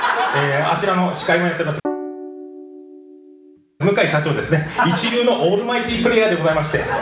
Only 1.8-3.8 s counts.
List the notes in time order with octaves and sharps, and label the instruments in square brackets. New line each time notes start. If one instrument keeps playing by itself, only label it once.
[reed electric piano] D4 F#4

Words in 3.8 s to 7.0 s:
向井社長ですね。一流のオールマイティープレイヤーでございまして